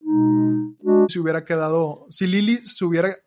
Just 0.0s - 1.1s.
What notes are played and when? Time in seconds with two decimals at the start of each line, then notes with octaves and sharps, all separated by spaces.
0.03 B2 G#3 D#4
0.82 G#3 D4 F#4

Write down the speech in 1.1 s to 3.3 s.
se hubiera quedado, si Lily se hubiera